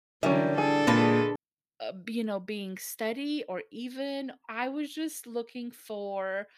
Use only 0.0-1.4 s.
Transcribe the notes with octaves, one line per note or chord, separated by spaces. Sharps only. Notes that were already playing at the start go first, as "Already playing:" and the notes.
D3 E3 F#3 G3 C#4 A#4 E5
D4 G#4 A4
A#2 G#3 B4 A5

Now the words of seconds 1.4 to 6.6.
uh, you know, being steady or even. I was just looking for